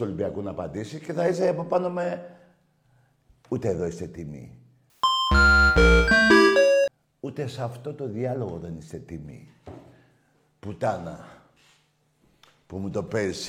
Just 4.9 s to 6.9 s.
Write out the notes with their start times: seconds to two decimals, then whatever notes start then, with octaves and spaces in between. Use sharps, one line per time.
5.03 C6
5.31 C#2 F6
5.76 A#1 A#4
6.08 A3 G6
6.30 E4 G4 G#6
6.56 C#5